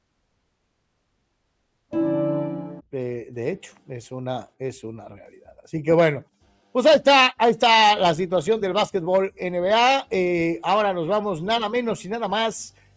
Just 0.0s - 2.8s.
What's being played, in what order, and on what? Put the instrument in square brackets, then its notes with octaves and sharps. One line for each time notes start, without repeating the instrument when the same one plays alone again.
[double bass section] D3 [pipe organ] F3 C#4 [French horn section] D4 D5 [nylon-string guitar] E4